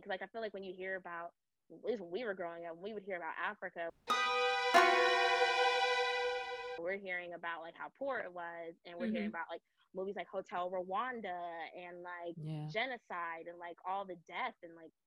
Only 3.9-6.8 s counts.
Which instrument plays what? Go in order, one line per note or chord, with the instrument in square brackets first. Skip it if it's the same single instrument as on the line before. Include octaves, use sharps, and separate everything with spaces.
[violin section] B4 G5 [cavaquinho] D#6
[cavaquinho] F4 F#4 C#6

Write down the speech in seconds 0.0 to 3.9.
Because like I feel like when you hear about at least when we were growing up, we would hear about Africa.